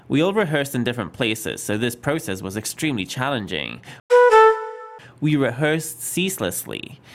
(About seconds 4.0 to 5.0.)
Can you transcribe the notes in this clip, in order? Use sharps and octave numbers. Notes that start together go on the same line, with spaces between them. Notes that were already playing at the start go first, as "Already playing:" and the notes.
B4
A4